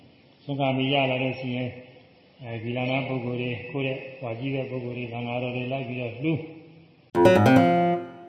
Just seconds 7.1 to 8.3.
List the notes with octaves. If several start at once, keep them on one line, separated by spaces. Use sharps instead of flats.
F2
F#3
G#2
C3
F3